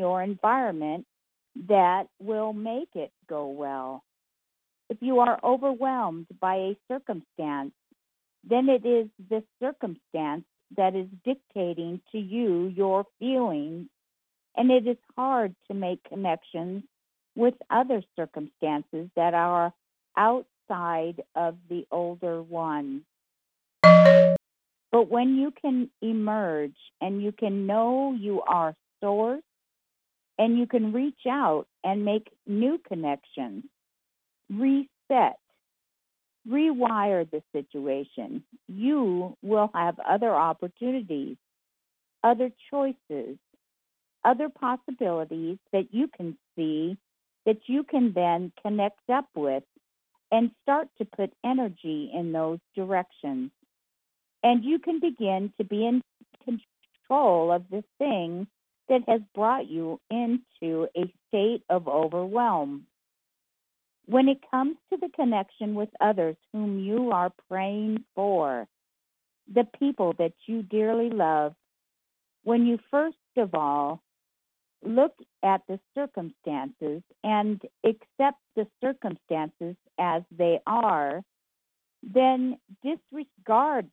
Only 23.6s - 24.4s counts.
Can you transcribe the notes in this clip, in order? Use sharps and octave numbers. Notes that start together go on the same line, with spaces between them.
F3 D#5
C#5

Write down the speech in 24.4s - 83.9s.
But when you can emerge and you can know you are source and you can reach out and make new connections, reset, rewire the situation, you will have other opportunities, other choices, other possibilities that you can see that you can then connect up with and start to put energy in those directions. And you can begin to be in control of the thing that has brought you into a state of overwhelm. When it comes to the connection with others whom you are praying for, the people that you dearly love, when you first of all look at the circumstances and accept the circumstances as they are, then disregard